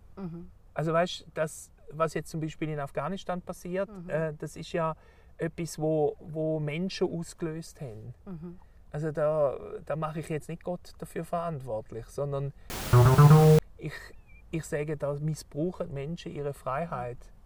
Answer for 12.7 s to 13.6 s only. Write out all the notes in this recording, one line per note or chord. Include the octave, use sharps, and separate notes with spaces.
B2
C3
D3
D#3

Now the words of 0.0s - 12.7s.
Also weißt du, das, was jetzt zum Beispiel in Afghanistan passiert, äh, das ist ja etwas, wo, wo Menschen ausgelöst haben. Also da, da mache ich jetzt nicht Gott dafür verantwortlich, sondern